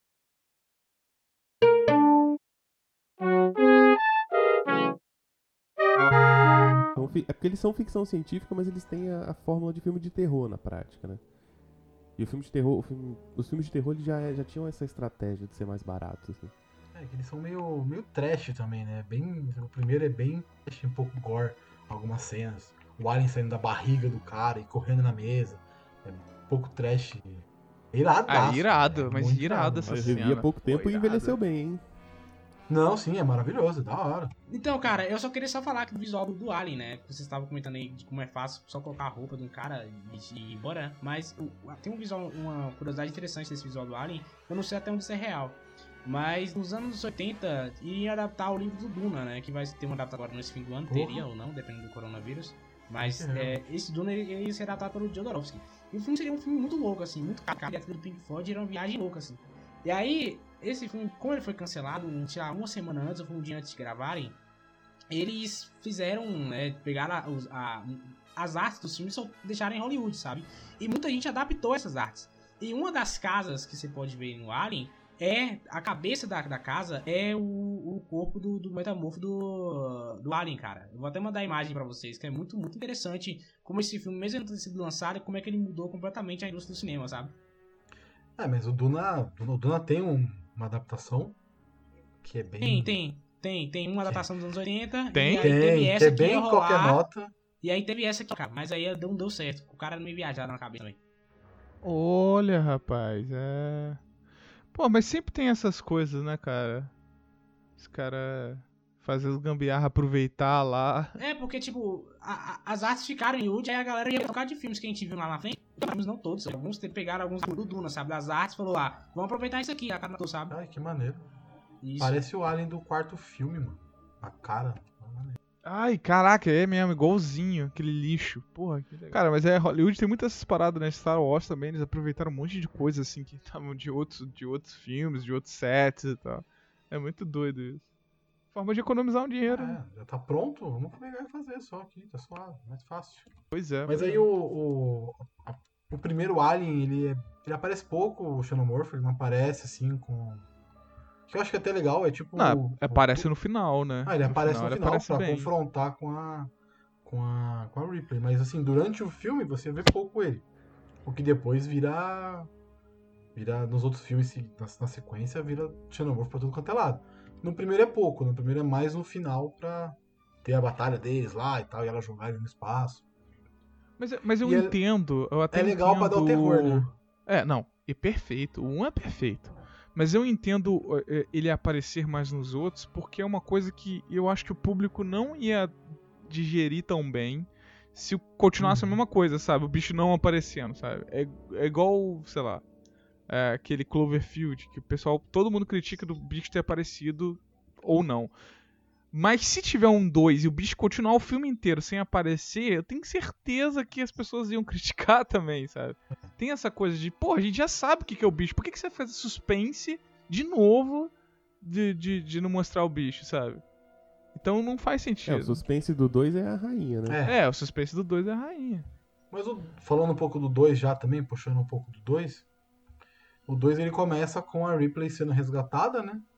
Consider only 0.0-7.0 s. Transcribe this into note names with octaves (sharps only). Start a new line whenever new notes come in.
A#4
D4
F#3 F#4
C4 G#4
A5
G4 G#4 A#4 B4 D#5 F5
C#3 E3 F#3 A3 C#4
G4 D5 D#5
C#3 F5 C#6 F6
C3 G#4 A#4 F5 A#5
D#4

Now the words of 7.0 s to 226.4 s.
são fi- é porque eles são ficção científica, mas eles têm a, a fórmula de filme de terror na prática, né? E o filme de terror, o filme- os filmes de terror eles já, já tinham essa estratégia de ser mais baratos. Assim. É, que eles são meio, meio trash também, né? Bem, o primeiro é bem trash, um pouco gore, algumas cenas. O Alien saindo da barriga do cara e correndo na mesa. É um pouco trash. Irado, Ah, irado, mas irado essa Mas cena. há pouco tempo e irado. envelheceu bem, hein? Não, sim, é maravilhoso, é da hora. Então, cara, eu só queria só falar do visual do Alien, né? Vocês estavam comentando aí de como é fácil só colocar a roupa de um cara e, e ir embora. Mas o- tem um visual, uma curiosidade interessante desse visual do Alien. Eu não sei até onde isso é real. Mas nos anos 80 iria adaptar o livro do Duna, né? Que vai ter uma adaptação agora nesse fim do ano, teria ou não, dependendo do coronavírus. Mas É. esse Duna ia ser adaptado pelo Jodorowsky. E o filme seria um filme muito louco, assim, muito caro. A do Pink Floyd era uma viagem louca, assim. E aí, esse filme, como ele foi cancelado, sei lá, uma semana antes ou um dia antes de gravarem, eles fizeram, né, pegaram a- a- as artes dos filmes e deixaram em Hollywood, sabe? E muita gente adaptou essas artes. E uma das casas que você pode ver no Alien é a cabeça da, da casa é o, o corpo do, do metamorfo do, do Alien, cara. Eu vou até mandar a imagem pra vocês, que é muito, muito interessante como esse filme, mesmo não ter sido lançado, como é que ele mudou completamente a indústria do cinema, sabe? É, mas o Duna, o Duna tem um- uma adaptação que é bem. Tem, tem, tem, tem uma adaptação dos anos 80. Tem? E aí teve Tem, que essa é que bem ia qualquer nota. E aí teve essa aqui, cara. Mas aí não deu certo. O cara meio viajado na cabeça também. Olha, rapaz, é. Pô, mas sempre tem essas coisas, né, cara? Os caras fazer os gambiarra aproveitar lá. É, porque, tipo, a- a- as artes ficaram em Wood, aí a galera ia tocar de filmes que a gente viu lá na frente. Filmes não todos, alguns pegaram alguns do Duna, sabe? Das artes, falou lá, vamos aproveitar isso aqui, a cara não sabe? Ai, que maneiro. Isso. Parece o Alien do quarto filme, mano. A cara. Ai, caraca, é mesmo, igualzinho, aquele lixo. Porra, que legal. Cara, mas é, Hollywood tem muitas paradas, né? Star Wars também, eles aproveitaram um monte de coisa, assim, que estavam de outros, de outros filmes, de outros sets e tal. É muito doido isso. Forma de economizar um dinheiro, né? É, já tá pronto? Vamos pegar e fazer só aqui, tá suave, mais fácil. Pois é. Mas aí é. o, o, o primeiro Alien, ele, é, ele aparece pouco, o Xenomorph, ele não aparece assim com. Que eu acho que é até legal, é tipo. Não, o- aparece o- no final, né? Ah, ele aparece no ele final aparece pra bem. confrontar com a, com, a, com a Ripley. Mas assim, durante o filme você vê pouco ele. O que depois vira. Vira nos outros filmes, na, na sequência, vira Xenomorph pra tudo quanto é lado. No primeiro é pouco, no primeiro é mais no final pra ter a batalha deles lá e tal, e ela jogar ele no espaço. Mas, mas eu E é- entendo, eu até é legal pra dar o terror, né? É, não, é perfeito, o um é perfeito. Mas eu entendo é, ele aparecer mais nos outros porque é uma coisa que eu acho que o público não ia digerir tão bem se continuasse a Uhum. mesma coisa, sabe? O bicho não aparecendo, sabe? É, é igual, sei lá, é, aquele Cloverfield, que o pessoal, todo mundo critica do bicho ter aparecido ou não. Mas se tiver um 2 e o bicho continuar o filme inteiro sem aparecer, eu tenho certeza que as pessoas iam criticar também, sabe? Tem essa coisa de, pô, a gente já sabe o que que é o bicho, por que, que você faz suspense de novo de, de, de não mostrar o bicho, sabe? Então não faz É, sentido. o suspense do 2 é a rainha, né? É. É, o suspense do 2 é a rainha. Mas o- falando um pouco do 2 já também, puxando um pouco do 2, o 2 ele começa com a Ripley sendo resgatada, né?